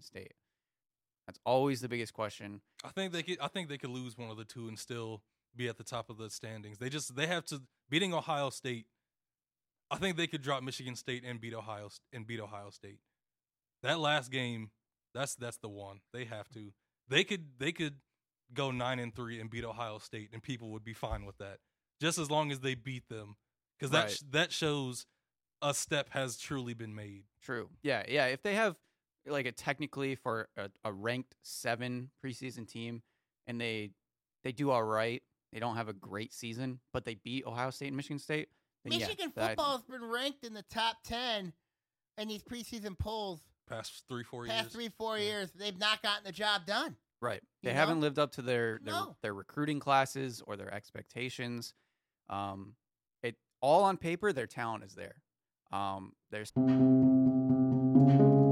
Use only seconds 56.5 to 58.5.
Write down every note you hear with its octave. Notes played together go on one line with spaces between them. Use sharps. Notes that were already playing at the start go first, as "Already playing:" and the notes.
C3
C3
C3
C3
C3
C3
C#3
G#3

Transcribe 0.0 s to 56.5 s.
State? That's always the biggest question. I think they could. I think they could lose one of the two and still be at the top of the standings. They just they have to beating Ohio State. I think they could drop Michigan State and beat Ohio and beat Ohio State. That last game, that's that's the one they have to. They could they could go nine and three and beat Ohio State, and people would be fine with that, just as long as they beat them, because that Right. sh- that shows a step has truly been made. True. Yeah, yeah. If they have like a technically for a, a ranked seven preseason team and they they do all right, they don't have a great season, but they beat Ohio State and Michigan State. then yeah, Michigan that- football has been ranked in the top 10 in these preseason polls Past three four past years. three, four Yeah. years. They've not gotten the job done. Right. You They haven't know? lived up to their their, No. their recruiting classes or their expectations. Um, it all on paper, their talent is there. Um, there's